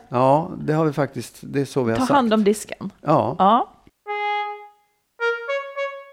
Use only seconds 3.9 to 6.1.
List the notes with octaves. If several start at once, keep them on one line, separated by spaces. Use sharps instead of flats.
G#4
A#4
C#5
C#5